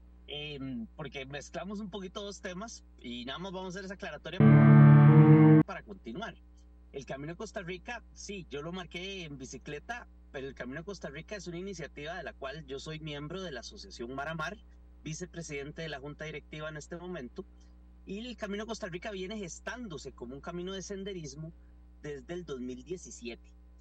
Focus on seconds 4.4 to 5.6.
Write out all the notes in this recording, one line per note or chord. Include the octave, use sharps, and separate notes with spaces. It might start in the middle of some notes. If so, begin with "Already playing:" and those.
Already playing: A2 D3
D3
D#3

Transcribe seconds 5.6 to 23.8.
para continuar. El Camino de Costa Rica, sí, yo lo marqué en bicicleta, pero el Camino de Costa Rica es una iniciativa de la cual yo soy miembro de la Asociación Maramar, vicepresidente de la Junta Directiva en este momento y el Camino Costa Rica viene gestándose como un camino de senderismo desde el 2017.